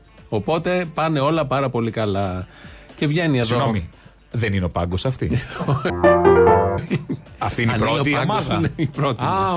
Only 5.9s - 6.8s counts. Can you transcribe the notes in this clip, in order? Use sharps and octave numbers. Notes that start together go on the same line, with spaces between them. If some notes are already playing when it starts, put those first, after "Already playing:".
Already playing: F2
F3 D5
F2 G4
A#4
G2 A4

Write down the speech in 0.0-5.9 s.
Οπότε πάνε όλα πάρα πολύ καλά. Και βγαίνει εδώ. Συγγνώμη. Δεν είναι ο πάγκος αυτή.